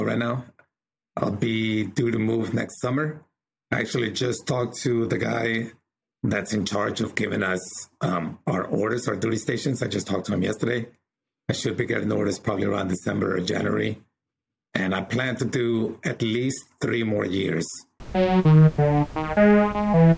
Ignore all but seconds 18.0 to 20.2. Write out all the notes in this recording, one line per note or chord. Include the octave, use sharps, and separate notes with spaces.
F#3
D#3
D3
D#3
G#3
G#3
E3